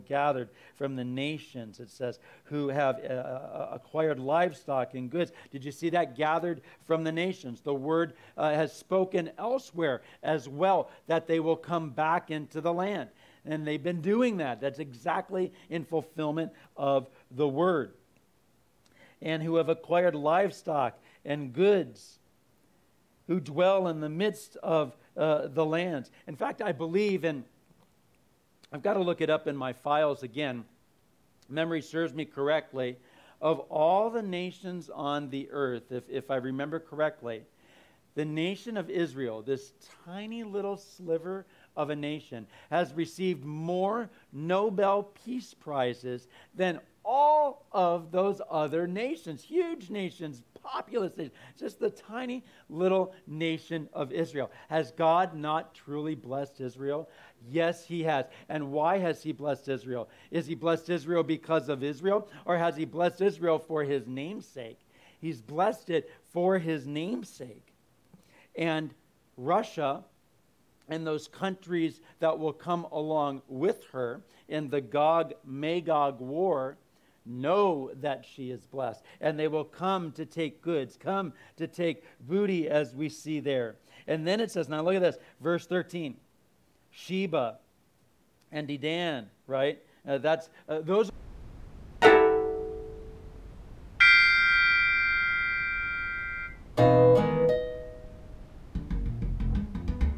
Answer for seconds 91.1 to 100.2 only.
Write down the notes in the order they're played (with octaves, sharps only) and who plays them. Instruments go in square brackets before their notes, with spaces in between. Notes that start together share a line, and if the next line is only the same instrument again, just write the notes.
[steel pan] E4 G4 A4 E5 F#5 A#5
[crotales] F6 G6 B6 C7 D7
[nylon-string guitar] E2 B2 C4 D#4 D#5 F5
D#3 E3 G#3 B3
D#5
[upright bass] D3
F#1
A#2
F1
F1
G#3
F2
B3
D2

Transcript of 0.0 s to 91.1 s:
gathered from the nations, it says, who have uh, uh, acquired livestock and goods. Did you see that? Gathered from the nations. The word uh, has spoken elsewhere as well that they will come back into the land. And they've been doing that. That's exactly in fulfillment of the word. And who have acquired livestock and goods who dwell in the midst of uh, the lands. In fact, I believe, and I've got to look it up in my files again, memory serves me correctly, of all the nations on the earth, if, if I remember correctly, the nation of Israel, this tiny little sliver of a nation, has received more Nobel Peace Prizes than all of those other nations, huge nations, populous nation, just the tiny little nation of Israel. Has God not truly blessed Israel? Yes, He has. And why has He blessed Israel? Is He blessed Israel because of Israel, or has He blessed Israel for His namesake? He's blessed it for His namesake. And Russia and those countries that will come along with her in the Gog Magog war know that she is blessed. And they will come to take goods, come to take booty, as we see there. And then it says, now look at this, verse 13 Sheba and Dedan, right? Uh, that's, uh, those